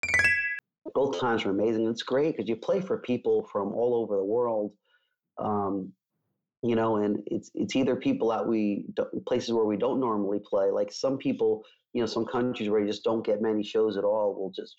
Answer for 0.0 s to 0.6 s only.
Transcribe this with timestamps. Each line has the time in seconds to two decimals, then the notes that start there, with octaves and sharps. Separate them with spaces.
0.03 D7
0.09 C#7
0.14 B6
0.19 G#6
0.24 E7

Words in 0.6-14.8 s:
both times were amazing. It's great because you play for people from all over the world. Um, you know, and it's it's either people that we places where we don't normally play. Like some people you know some countries where you just don't get many shows at all will just